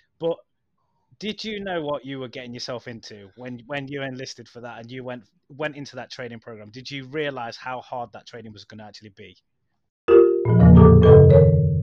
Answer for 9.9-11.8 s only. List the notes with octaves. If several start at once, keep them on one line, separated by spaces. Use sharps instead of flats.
F4 G4 A#4
A#2 F3
E2 C#3 E3 F3 A#3
A2 D3 G#4 A4 D6 D#6
F#2 C#3 A4 B4 D#5
D#3 A#4 C#5